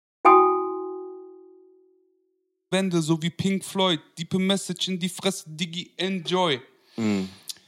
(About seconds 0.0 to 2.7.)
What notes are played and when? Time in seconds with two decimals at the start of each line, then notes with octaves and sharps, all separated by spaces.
0.25 E4 F#4 G5 G#5 C6 D#6